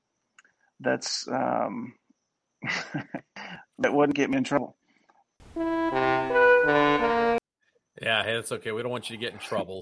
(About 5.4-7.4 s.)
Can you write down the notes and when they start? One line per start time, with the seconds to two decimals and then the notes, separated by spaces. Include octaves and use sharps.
5.56 E4
5.92 C3
6.31 B4
6.64 D3
7.00 A#3